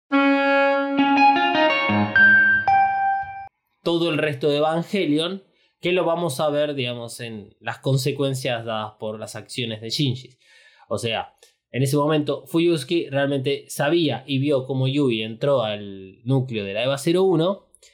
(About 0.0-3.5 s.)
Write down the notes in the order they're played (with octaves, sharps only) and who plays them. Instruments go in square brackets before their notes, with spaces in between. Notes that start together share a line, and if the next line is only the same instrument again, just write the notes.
[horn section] C#4
[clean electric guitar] C#4
G#5
F4
D#4
C#5
G#2
[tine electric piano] G6
G5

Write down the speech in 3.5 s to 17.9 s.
todo el resto de Evangelion, que lo vamos a ver, digamos, en las consecuencias dadas por las acciones de Shinji. O sea, en ese momento Fuyuski realmente sabía y vio cómo Yui entró al núcleo de la EVA 01